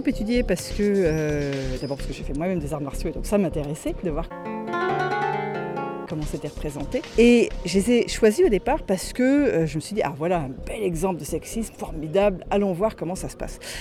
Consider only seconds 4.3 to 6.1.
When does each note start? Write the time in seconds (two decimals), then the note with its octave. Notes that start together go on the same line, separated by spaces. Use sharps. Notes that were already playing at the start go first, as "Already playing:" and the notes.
Already playing: F3 C#4 C#5
4.45 A3
4.67 F3
4.73 F4
4.81 F#4
4.89 D3 F4 G4
4.99 F#4
5.10 D3 F#4 G#4
5.21 G4 A4
5.33 G#3
5.54 F3
5.76 C#4